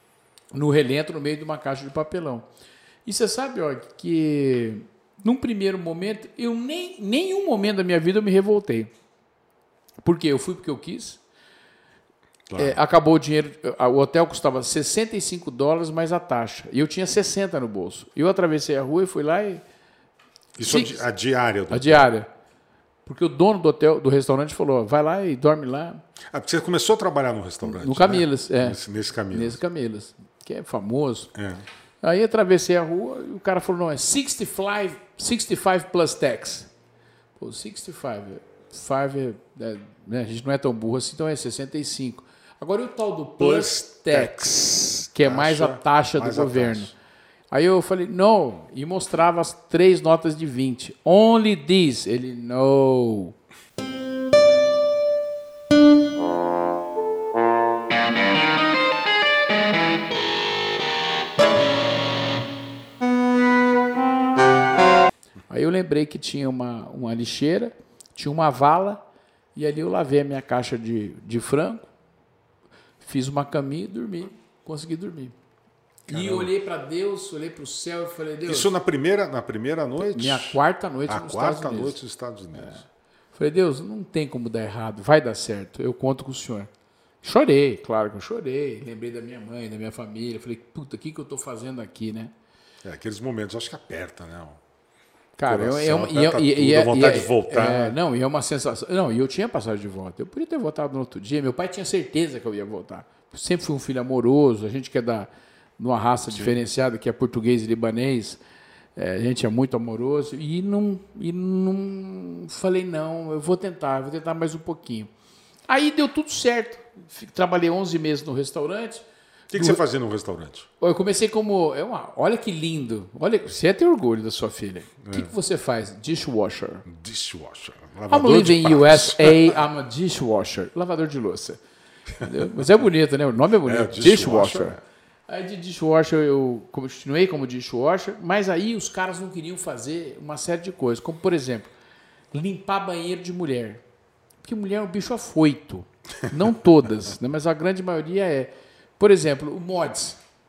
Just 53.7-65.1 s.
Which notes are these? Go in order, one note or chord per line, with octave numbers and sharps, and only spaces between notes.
C4
D5
D4
F2
A4
A#2
A#2
G2
D#3
D#4
C5
A5
G#4
D5
G#3
E3
G#4 A#4
G4 A#4
G#3 A3 E4 D5
A#2 C#4
B3
B4
C4
C3 G4 F#5
F#3 C5 F5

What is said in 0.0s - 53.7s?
no relento, no meio de uma caixa de papelão. E você sabe, ó, que num primeiro momento, eu nem nenhum momento da minha vida eu me revoltei. Por quê? Eu fui porque eu quis. Claro. É, acabou o dinheiro, o hotel custava 65 dólares mais a taxa. E eu tinha 60 no bolso. Eu atravessei a rua e fui lá e Isso a, Sim. di- a diária. Do... a diária. Porque o dono do hotel, do restaurante falou: "Vai lá e dorme lá Ah, porque você começou a trabalhar no restaurante. no né? Camilas, é, Nesse, nesse caminho. nesse Camilas, que é famoso. É. Aí atravessei a rua e o cara falou: não, é 65, 65 plus tax. Pô, 65. 5 é, é, né, a gente não é tão burro assim, então é 65. Agora e o tal do plus, Plus tax, que é mais a Taxa, taxa do governo. taxa. Aí eu falei, não, e mostrava as três notas de 20. Only this. Ele, no.